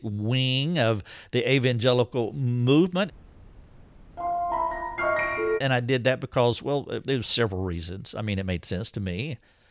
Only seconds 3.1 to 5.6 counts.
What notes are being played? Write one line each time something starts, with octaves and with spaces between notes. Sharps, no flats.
F5 C6
E5 A#5 B5
A#6
D#5 E5 C#6 F6 C7
A#6 D7
F4 A4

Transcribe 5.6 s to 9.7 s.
And I did that because, well, there's several reasons. I mean, it made sense to me.